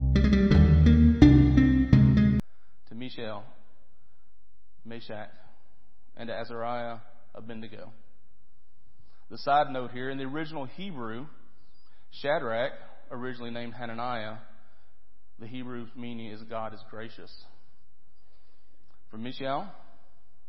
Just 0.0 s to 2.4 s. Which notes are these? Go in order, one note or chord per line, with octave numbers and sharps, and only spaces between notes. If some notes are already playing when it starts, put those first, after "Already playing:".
Already playing: C2 C3
G3
G#3
G3
D#2 D3 G3
A#3
C2 C3 D4
C4
D2 C3 G#3
G#3